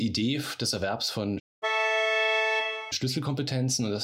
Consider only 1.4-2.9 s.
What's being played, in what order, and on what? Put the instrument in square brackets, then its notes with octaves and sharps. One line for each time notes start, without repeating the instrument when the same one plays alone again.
[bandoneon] A4 E5 A5 C#6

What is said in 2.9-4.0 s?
Schlüsselkompetenzen und dass